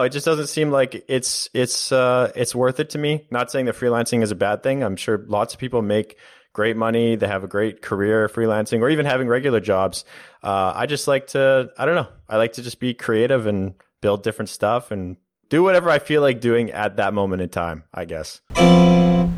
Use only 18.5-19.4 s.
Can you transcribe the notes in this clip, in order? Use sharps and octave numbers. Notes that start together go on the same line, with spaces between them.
B1 F3 C4 E4 D5 B5